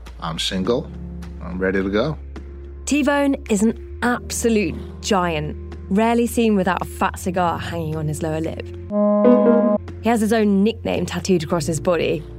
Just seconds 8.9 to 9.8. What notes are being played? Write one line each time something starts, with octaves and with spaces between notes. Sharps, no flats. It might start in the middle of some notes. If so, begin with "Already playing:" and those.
Already playing: G#3
B3
A#3